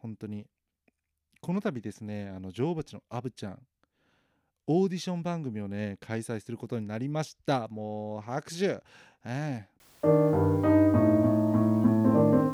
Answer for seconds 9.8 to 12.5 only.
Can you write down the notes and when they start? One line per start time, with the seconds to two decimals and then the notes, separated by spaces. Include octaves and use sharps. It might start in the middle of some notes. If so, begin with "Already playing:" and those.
10.03 D#3 D4
10.33 G2
10.63 G2 D#4
10.94 A2 D#4
11.24 A2
11.54 A2
11.84 A2
12.05 C4
12.13 D#3 D4
12.32 C4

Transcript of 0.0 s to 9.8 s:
本当に。この度ですねあの女王蜂のアブちゃん。オーディション番組をね開催することになりました。もう拍手。ええ。